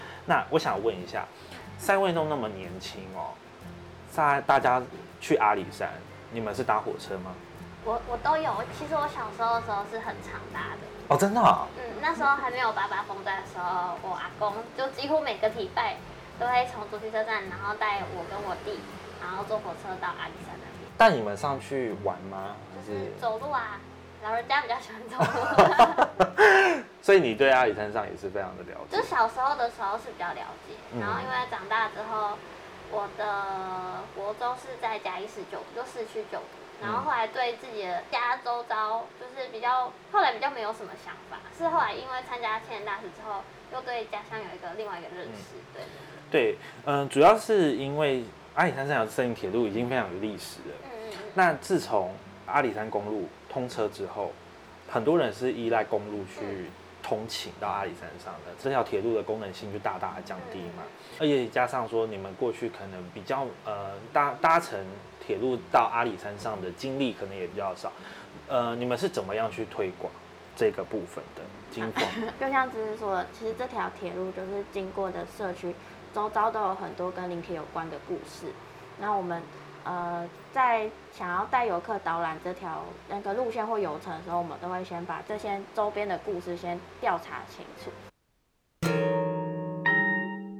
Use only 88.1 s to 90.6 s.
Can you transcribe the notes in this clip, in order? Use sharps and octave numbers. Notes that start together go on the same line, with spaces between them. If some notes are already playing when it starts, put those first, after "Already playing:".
F#2 D#3 E3 F#3 A4 A#4 F6
G3 E4 G#4 A#5